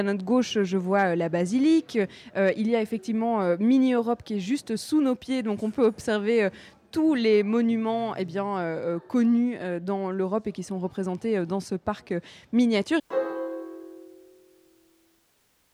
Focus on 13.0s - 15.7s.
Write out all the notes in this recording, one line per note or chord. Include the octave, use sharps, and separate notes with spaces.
E4 F#4 G#4 C5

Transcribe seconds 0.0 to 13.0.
À notre gauche, je vois la basilique. Il y a effectivement Mini Europe qui est juste sous nos pieds, donc on peut observer. Tous les monuments eh bien, euh, euh, connus euh, dans l'Europe et qui sont représentés dans ce parc miniature.